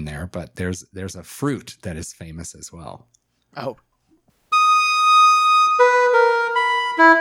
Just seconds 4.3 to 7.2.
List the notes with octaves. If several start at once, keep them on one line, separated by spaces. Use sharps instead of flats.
D#6
B4
A#4
B5
E4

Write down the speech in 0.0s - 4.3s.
there, but there's there's a fruit that is famous as well. Oh,